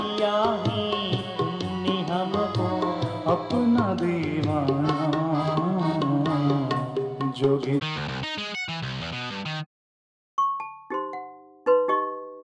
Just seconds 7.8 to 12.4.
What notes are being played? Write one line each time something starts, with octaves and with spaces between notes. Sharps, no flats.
D#3
D2
C2
D#4
G#3
F#5
E3
C2
E2
B2
G2
D#3
C#6
A5
D#4 G4 C5 C6
F#5
D#4 B4 C6
D#4 G4 D#5 C#6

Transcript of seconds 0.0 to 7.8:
लिया है तुमने हमको। अपना दीवाना। जोगी